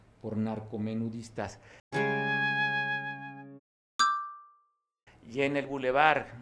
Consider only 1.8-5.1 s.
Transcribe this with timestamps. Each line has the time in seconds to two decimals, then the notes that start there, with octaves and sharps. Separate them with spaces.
1.92 C#3 G3 G#3 G#5
3.99 D6 E6 G6